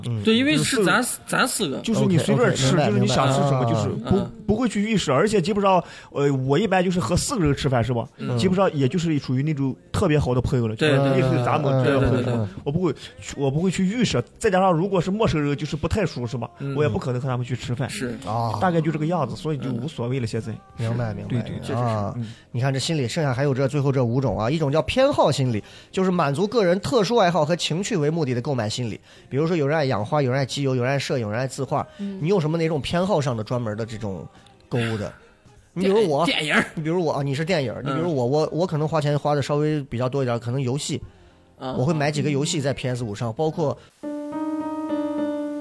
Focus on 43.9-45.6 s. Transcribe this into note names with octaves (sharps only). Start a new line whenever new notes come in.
D4
D#4
D#4
D4
D4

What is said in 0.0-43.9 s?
嗯，对，因为是咱咱四个，就是你随便吃就是你想吃什么，就是不嗯不会去预设，而且基本上，呃，我一般就是和四个人吃饭是吧？嗯基本上也就是属于那种特别好的朋友了，就是对对类似于咱们我不会去，我不会去预设。再加上如果是陌生人，就是不太熟是吧？嗯我也不可能和他们去吃饭，是啊，大概就这个样子，所以就无所谓了。现在，明白明白，对对确实是啊嗯。你看这心理，剩下还有这最后这五种啊，一种叫偏好心理，就是满足个人特殊爱好和情趣为目的的购买心理。比如说，有人爱养花，有人爱集邮，有人爱摄影，有人爱字画。你有什么哪种偏好上的专门的这种购物的？你比如我，电影你比如我啊，你是电影，你比如我，我我可能花钱花的稍微比较多一点，可能游戏，啊，我会买几个游戏在 PS 五上，包括